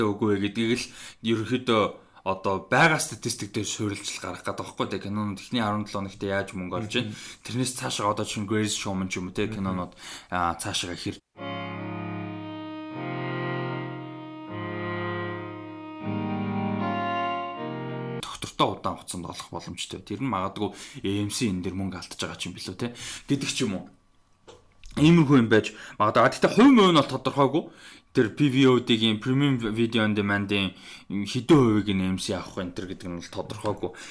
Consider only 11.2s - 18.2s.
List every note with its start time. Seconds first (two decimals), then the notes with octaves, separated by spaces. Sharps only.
11.37 G#2 F3 G#3 C#4 F4
11.76 D#4
12.92 C3 F3 A#3
13.69 D#4
14.47 G#2 F3 G#3
15.24 D#4
16.01 G#2 D#3 G3 A#3
16.79 C#4 F4
17.56 C3 F3 A#3 D#4